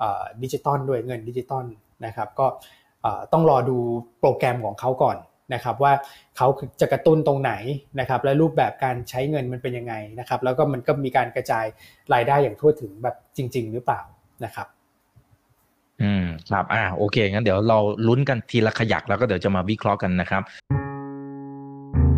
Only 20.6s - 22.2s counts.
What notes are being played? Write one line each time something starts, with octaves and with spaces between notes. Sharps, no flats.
C#3
D#2 C3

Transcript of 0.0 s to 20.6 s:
ดิจิตอลด้วยเงินดิจิตอลนะครับก็ต้องรอดูโปรแกรมของเขาก่อนนะครับว่าเขาจะกระตุ้นตรงไหนนะครับและรูปแบบการใช้เงินมันเป็นยังไงนะครับแล้วก็มันก็มีการกระจายรายได้อย่างทั่วถึงแบบจริง ๆ หรือเปล่านะครับครับอ่าโอเคงั้นเดี๋ยวเราลุ้นกันทีละขยักแล้วก็เดี๋ยวจะมาวิเคราะห์กันนะครับ